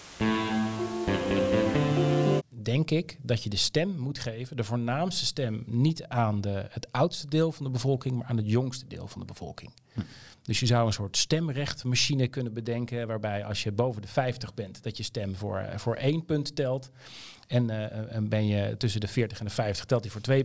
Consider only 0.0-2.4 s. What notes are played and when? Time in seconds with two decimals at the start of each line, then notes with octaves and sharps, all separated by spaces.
0.21 A2 A3
0.50 A3
0.79 F4
1.08 G2 C4
1.31 G2
1.38 C5
1.53 A2
1.67 C4
1.75 D3
1.97 F4
2.26 G3